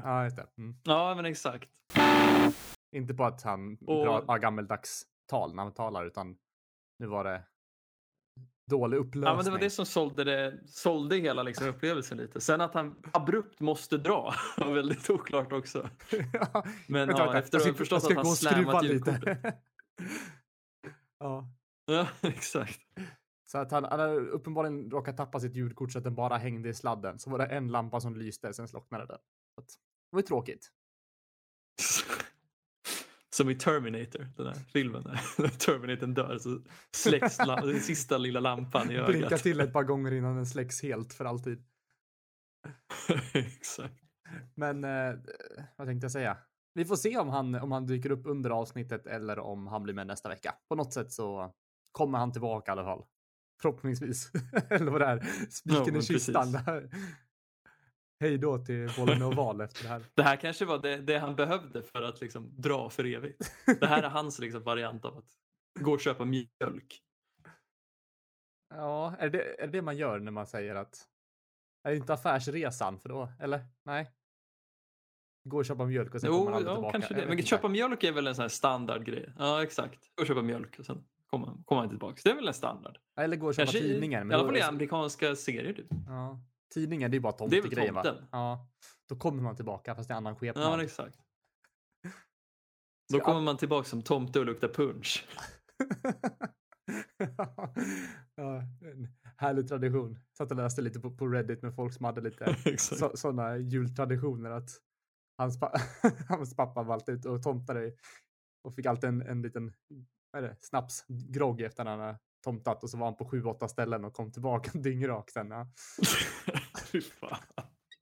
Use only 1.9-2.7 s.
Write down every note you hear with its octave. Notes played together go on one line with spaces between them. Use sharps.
A#2 D4 F#4 A5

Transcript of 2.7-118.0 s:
Inte på att han Och- pratar gammeldags tal när han talar, utan nu var det dålig upplösning. Ja, men det var det som sålde, det, sålde hela liksom, upplevelsen lite. Sen att han abrupt måste dra var väldigt oklart också. ja, Men vänta, ja, vänta. efter att ha förstått att han slammat lite. ljudkortet. ja. Ja exakt. Så att han, han hade uppenbarligen råkat tappa sitt ljudkort så att den bara hängde i sladden. Så var det en lampa som lyste, sen slocknade den. Så att, det var ju tråkigt. Som i Terminator, den här filmen. När Terminatorn dör så släcks den sista lilla lampan i Blinka ögat. till ett par gånger innan den släcks helt för alltid. Exakt. Men eh, vad tänkte jag säga? Vi får se om han, om han dyker upp under avsnittet eller om han blir med nästa vecka. På något sätt så kommer han tillbaka i alla fall. Förhoppningsvis. eller vad det är. Spiken i men kistan. Hej då till bollen och val efter det här. Det här kanske var det, det han behövde för att liksom dra för evigt. Det här är hans liksom variant av att gå och köpa mjölk. Ja, är det, är det man gör när man säger att är det inte affärsresan för då, eller? Nej. Gå och köpa mjölk och sen kommer Jo, man aldrig ja, tillbaka. kanske det. Men inte. köpa mjölk är väl en sån här standardgrej. Ja, exakt. Gå och köpa mjölk och sen kommer kommer han tillbaka. Det är väl en standard. Eller gå och köpa Kanske i- tidningen. I alla fall i amerikanska serier. Typ. Ja. Tidningen, det är bara tomtegrejer va? Ja. Då kommer man tillbaka fast i annan skepnad. Ja, exakt. Då kommer man tillbaka som tomte och luktar punch. ja, en härlig tradition. Satt och läste lite på, på Reddit med folk som hade lite sådana jultraditioner att hans, pa hans pappa alltid ute och tomtade och fick alltid en, en liten vad är det, snapsgrogg efter att han hade tomtat och så var han på sju, åtta ställen och kom tillbaka dyngrak sen. Ja. Fy fan.